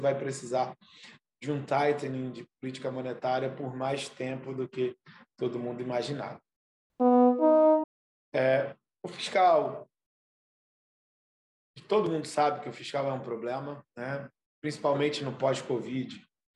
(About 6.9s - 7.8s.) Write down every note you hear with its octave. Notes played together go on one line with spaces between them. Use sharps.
B3
D#4